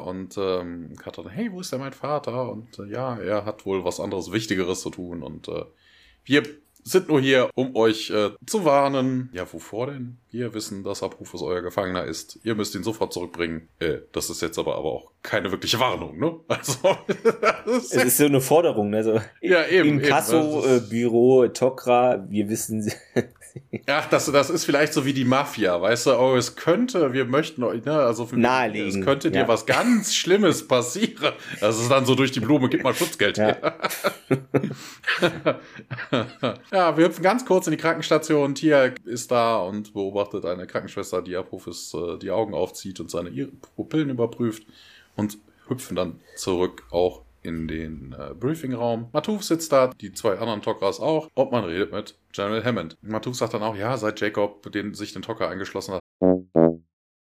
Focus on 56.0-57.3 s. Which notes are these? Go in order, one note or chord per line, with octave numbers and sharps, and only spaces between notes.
F#2
E2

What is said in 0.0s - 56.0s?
und ähm, Carter, hey, wo ist denn mein Vater? Und äh, ja, er hat wohl was anderes Wichtigeres zu tun und äh, wir sind nur hier, um euch äh, zu warnen. Ja, wovor denn? Wir wissen, dass Abrufus euer Gefangener ist. Ihr müsst ihn sofort zurückbringen. Äh, das ist jetzt aber, aber auch keine wirkliche Warnung, ne? Also, es ist so eine Forderung, ne? So, ja, eben. Inkasso-Büro, äh, Tokra, wir wissen, Ach, das, das ist vielleicht so wie die Mafia, weißt du, oh, es könnte, wir möchten euch, ne, also für Naheliegen. es könnte dir ja. was ganz Schlimmes passieren. Das ist dann so durch die Blume, gib mal Schutzgeld ja. her. ja, wir hüpfen ganz kurz in die Krankenstation. Tia ist da und beobachtet eine Krankenschwester, die Apophis äh, die Augen aufzieht und seine Pupillen überprüft und hüpfen dann zurück auch in den äh, Briefingraum. Matuf sitzt da, die zwei anderen Tok'ras auch, und man redet mit General Hammond. Matuf sagt dann auch, ja, seit Jacob den, sich den Tocker eingeschlossen hat,